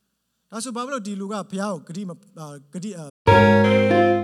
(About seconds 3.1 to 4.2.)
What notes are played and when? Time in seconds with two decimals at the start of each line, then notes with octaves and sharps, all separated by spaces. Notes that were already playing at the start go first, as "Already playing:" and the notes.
3.27 G#2 G#3 C#4 F#4 A#4
3.64 C4
3.91 F4